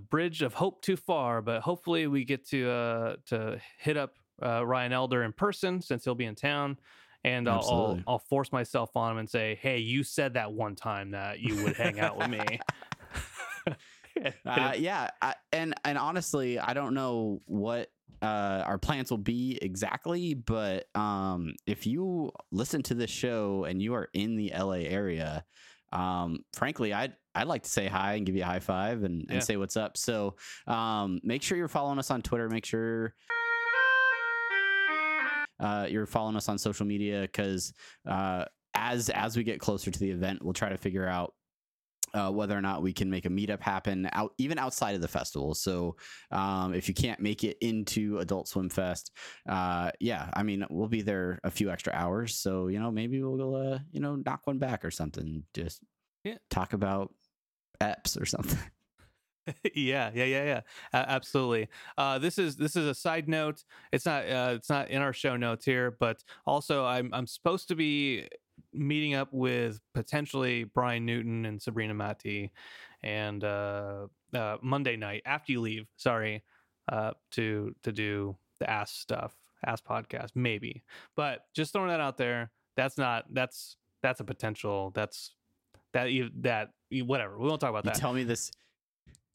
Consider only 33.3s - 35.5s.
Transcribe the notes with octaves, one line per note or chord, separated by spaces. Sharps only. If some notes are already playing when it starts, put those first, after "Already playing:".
Already playing: A#4
A#4
C5
A#4
G4
D#4
C4
D4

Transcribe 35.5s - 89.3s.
uh, you're following us on social media because uh, as as we get closer to the event, we'll try to figure out uh, whether or not we can make a meetup happen out even outside of the festival. So um, if you can't make it into Adult Swim Fest, uh, yeah, I mean we'll be there a few extra hours. So you know maybe we'll uh, you know knock one back or something. Just Yeah. talk about EPs or something. yeah, yeah, yeah, yeah. A- absolutely. Uh, this is this is a side note. It's not uh, it's not in our show notes here, but also I'm I'm supposed to be meeting up with potentially Brian Newton and Sabrina Mati, and uh, uh, Monday night after you leave. Sorry, uh, to to do the ass stuff, ass podcast, maybe. But just throwing that out there. That's not that's that's a potential. That's that you that whatever. We won't talk about You that. tell me this.